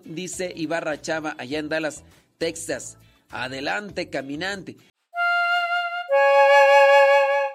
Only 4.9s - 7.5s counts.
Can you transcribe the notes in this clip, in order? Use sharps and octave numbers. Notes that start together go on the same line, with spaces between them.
F5
C#5 G#5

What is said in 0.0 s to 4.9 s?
Dice Ibarra Chava allá en Dallas, Texas. Adelante, caminante.